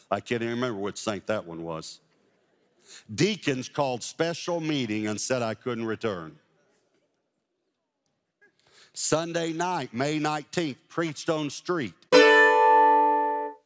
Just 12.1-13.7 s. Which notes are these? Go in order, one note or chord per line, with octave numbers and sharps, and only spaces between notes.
D4 A4 B4